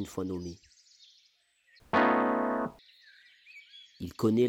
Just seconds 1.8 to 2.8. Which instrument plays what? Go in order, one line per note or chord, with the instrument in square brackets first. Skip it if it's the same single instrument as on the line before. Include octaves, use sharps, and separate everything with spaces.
[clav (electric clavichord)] A3 B3 C#4 D#4 F4